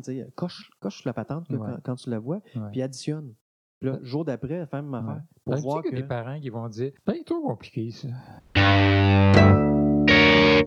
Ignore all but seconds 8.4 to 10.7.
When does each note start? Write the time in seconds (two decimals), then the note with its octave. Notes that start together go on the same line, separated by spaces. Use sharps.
8.57 G2
9.34 D2 E5
10.09 A#4 C#5